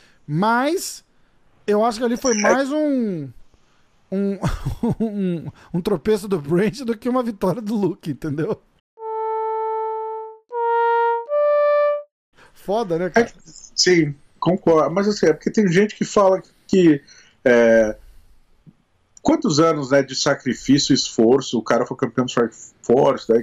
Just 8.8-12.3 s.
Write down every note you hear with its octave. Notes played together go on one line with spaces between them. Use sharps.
A4
A#4
D5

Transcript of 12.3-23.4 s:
Foda, né, cara? É, sim, concordo. Mas assim, é porque tem gente que fala que. É, quantos anos né, de sacrifício e esforço o cara foi campeão do Strike Force, daí